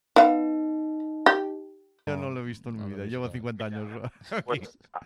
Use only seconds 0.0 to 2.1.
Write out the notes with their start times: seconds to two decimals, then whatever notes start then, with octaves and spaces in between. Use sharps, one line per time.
0.16 B3 D#4 F5
1.26 G4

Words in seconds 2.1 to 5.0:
yo no lo he visto en mi no vida. Llevo visto. 50 años. Pues,